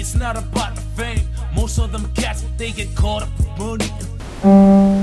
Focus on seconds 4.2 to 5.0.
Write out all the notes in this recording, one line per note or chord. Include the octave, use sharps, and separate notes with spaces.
G3